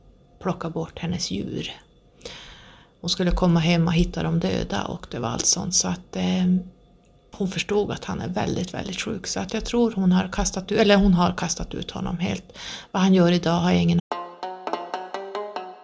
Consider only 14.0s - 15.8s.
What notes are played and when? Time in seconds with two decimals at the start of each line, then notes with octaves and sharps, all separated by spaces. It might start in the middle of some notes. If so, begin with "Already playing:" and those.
14.12 F3
14.43 F#3
14.67 E3
14.73 F3
14.94 F#3
15.14 G3
15.35 G#3
15.56 F#3